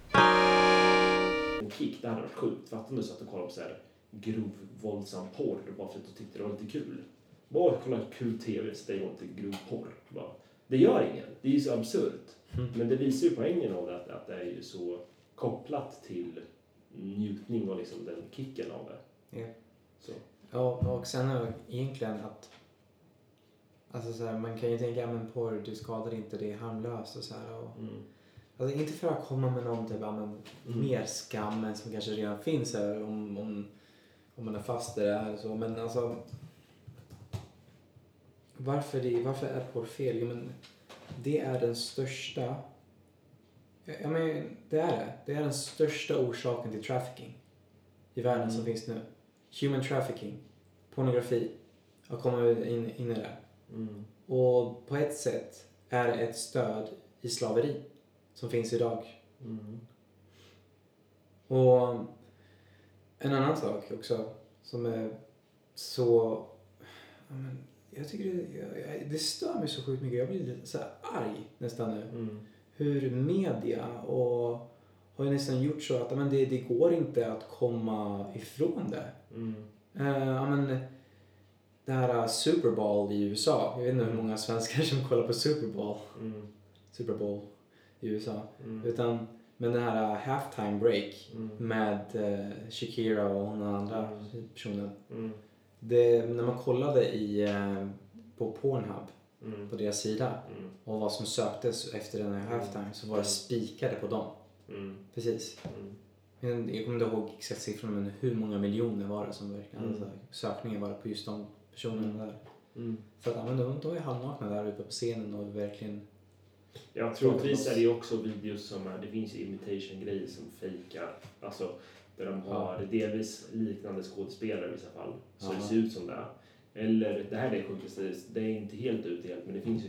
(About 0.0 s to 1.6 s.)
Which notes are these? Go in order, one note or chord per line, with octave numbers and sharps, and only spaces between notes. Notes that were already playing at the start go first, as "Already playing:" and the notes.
F#3 C#4 D#4 A#4 C5 D5 G#5